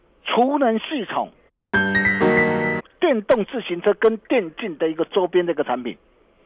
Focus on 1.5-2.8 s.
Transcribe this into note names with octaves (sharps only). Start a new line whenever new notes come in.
G2 G6
A#6
B6
D#3 F#3 A#3
B6